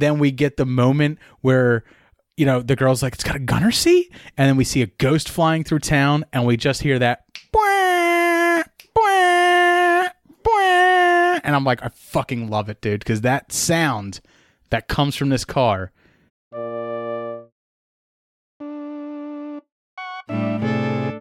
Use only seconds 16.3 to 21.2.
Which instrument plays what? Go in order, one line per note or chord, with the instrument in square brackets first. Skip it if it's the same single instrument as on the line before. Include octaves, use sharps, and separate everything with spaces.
[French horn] A#2 [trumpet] D5
[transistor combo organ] D4
F#5 C#6
[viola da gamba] A2 G3 A3 [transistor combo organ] D4 E5
[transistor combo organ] A2 C3 G#4 [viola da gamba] D4 A4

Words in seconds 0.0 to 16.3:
then we get the moment where you know the girl's like, "It's got a gunner seat," and then we see a ghost flying through town, and we just hear that, and I'm like, I fucking love it, dude, because that sound that comes from this car